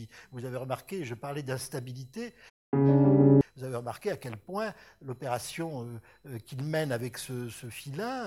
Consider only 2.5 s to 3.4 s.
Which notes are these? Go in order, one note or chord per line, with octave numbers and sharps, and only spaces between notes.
C#3
D4
G3
C#3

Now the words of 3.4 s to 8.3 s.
Vous avez remarqué à quel point l'opération euh, euh, qu'il mène avec ce, ce filin,